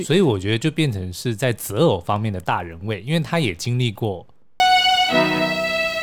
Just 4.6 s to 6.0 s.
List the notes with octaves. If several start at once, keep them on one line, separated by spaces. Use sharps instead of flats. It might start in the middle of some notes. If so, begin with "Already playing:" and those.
Already playing: F#5
D#3 F#3 B3 D#4 E5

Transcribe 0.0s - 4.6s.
所以我觉得就变成是在择偶方面面的大人味，因为他也经历过。